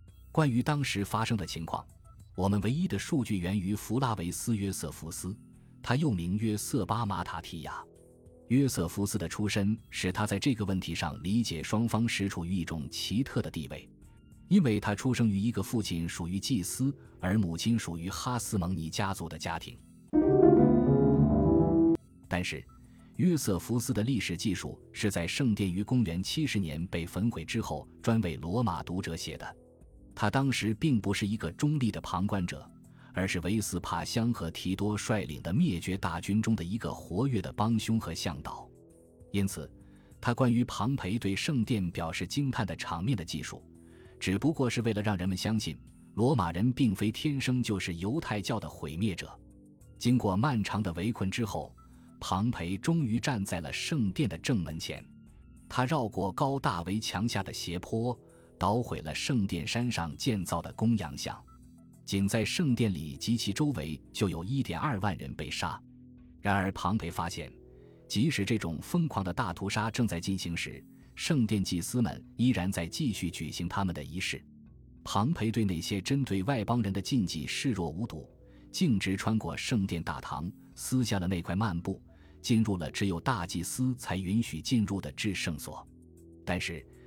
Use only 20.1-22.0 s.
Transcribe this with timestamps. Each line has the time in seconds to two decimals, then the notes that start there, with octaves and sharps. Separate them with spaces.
20.13 F3 D#4
20.22 G4
20.27 C#3 F#4
20.42 D2 F4
20.57 D2 B3
20.71 F3
20.86 C#3
21.01 D2
21.16 D2
21.30 G2
21.45 E3
21.60 E3